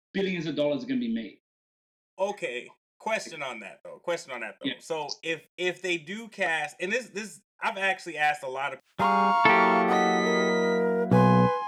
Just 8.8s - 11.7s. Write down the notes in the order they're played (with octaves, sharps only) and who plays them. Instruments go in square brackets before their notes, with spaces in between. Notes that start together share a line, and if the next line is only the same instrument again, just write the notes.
[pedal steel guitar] G3 G#4 [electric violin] F5 C#6 [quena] A#5
[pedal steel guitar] F#3 A#3 E4 [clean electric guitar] G4 A4
[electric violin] D#5 B6 [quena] F#5
[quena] A#4
[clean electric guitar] B1 [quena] B4 [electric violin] G#5 C6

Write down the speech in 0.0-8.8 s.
billions of dollars are going to be made. Okay. Question on that though. Question on that though. Yeah. So if if they do cast and this this I've actually asked a lot of